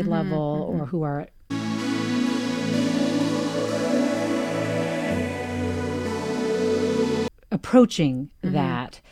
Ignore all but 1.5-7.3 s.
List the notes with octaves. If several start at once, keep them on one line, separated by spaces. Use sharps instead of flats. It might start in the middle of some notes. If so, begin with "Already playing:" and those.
Already playing: A2 E3 C#4 C#5
B3 B4
C#4 C#5
D4 D5
D4 D5
E4 E5
C#4 C#5
F#2 D3 B3 B4
A3 A4